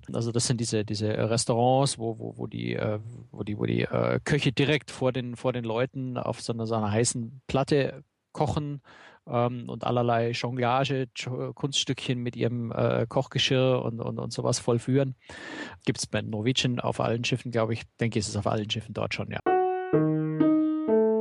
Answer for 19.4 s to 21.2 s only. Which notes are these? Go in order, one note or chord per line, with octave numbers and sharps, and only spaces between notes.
F#4
D#3
D#4
A3